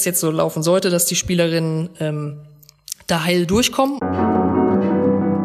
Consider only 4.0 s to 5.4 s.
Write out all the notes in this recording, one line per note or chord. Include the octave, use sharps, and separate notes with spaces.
F#2
F#3 A3 D#4 F#4
F#2
F#3 A3 D#4 F#4
G2
E3 B3
G2
E3 B3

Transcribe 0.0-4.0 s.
jetzt so laufen sollte, dass die Spielerinnen ähm, da heil durchkommen,